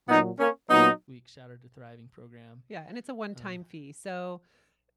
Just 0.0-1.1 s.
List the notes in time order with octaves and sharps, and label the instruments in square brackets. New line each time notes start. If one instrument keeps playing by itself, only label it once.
[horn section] A#2 F#3 B3 D#4
A#3 C#4
A#2 F#3 B3 D#4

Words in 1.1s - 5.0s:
week Shattered to Thriving program. yeah, and it's a one-time fee. So